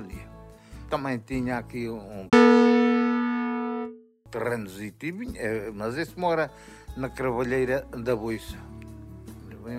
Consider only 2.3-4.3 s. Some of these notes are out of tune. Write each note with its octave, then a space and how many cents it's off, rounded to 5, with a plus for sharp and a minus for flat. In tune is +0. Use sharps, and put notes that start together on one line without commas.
B3 -40 A4 +0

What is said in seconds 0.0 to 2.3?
dia. Também tinha aqui um